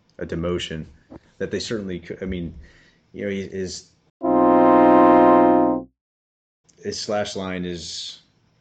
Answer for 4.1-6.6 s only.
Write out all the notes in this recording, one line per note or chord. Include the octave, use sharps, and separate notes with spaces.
B1 C4 D#4 F4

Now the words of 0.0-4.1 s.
a demotion, that they certainly could. I mean, you know, his